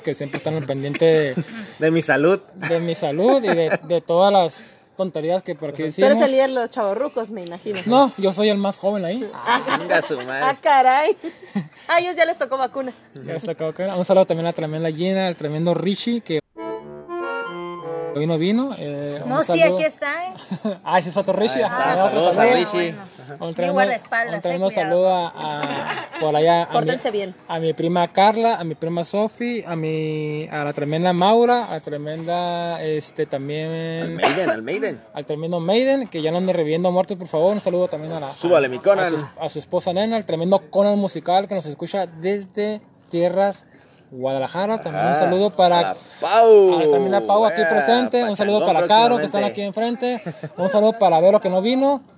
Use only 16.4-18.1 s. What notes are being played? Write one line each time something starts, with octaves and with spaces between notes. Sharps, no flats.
D2 E4 A4
D2
F4
C4 A#4 C#5 F6
F3 C6
D3 E3